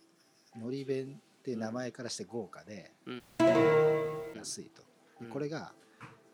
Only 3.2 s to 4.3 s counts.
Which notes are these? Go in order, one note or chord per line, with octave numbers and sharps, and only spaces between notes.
E4
F#3
D#3